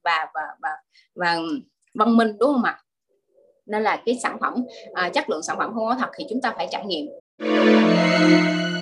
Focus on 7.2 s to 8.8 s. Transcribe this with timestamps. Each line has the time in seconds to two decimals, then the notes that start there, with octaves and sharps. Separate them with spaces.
7.38 A3 D#4 F4 B4 C#5 D5
7.81 F3 D#4 E5 F#6 C7 C#7
8.42 F#6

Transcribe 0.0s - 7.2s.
và và và và văn minh đúng không ạ nên là cái sản phẩm à, chất lượng sản phẩm không có thật thì chúng ta phải trải nghiệm.